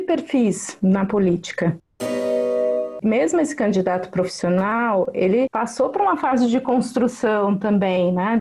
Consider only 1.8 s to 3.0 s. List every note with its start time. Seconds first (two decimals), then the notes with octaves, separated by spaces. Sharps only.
2.00 G3 B3 D#4 B4 C#5 D#5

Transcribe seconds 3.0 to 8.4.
Mesmo esse candidato profissional, ele passou por uma fase de construção também, né?